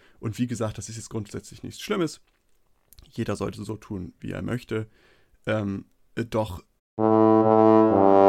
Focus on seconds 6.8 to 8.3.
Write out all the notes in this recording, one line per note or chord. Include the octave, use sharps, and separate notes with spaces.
A2
A2
G2